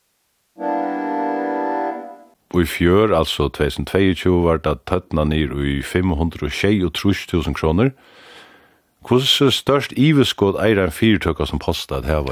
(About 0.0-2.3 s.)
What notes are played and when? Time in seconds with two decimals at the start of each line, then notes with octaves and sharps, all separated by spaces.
0.58 G3 A#3 B3 D4 E4